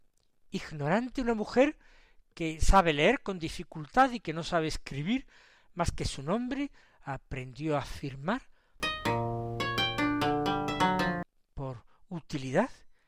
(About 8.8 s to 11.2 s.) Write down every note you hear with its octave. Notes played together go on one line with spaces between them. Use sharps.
D#5
A#2
C#5
G5
D4
D3
G3
E5
F#3
F3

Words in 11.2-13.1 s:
por utilidad